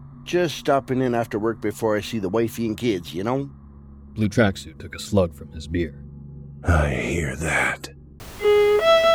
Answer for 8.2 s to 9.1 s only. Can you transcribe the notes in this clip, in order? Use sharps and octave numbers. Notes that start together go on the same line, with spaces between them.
G#4
E5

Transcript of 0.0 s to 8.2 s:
Just stopping in after work before I see the wifey and kids, you know? Blue Tracksuit took a slug from his beer. I hear that.